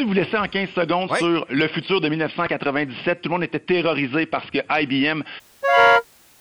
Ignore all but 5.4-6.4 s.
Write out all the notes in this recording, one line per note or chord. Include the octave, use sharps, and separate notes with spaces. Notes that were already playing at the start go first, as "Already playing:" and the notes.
A#4 C#5 F5 B5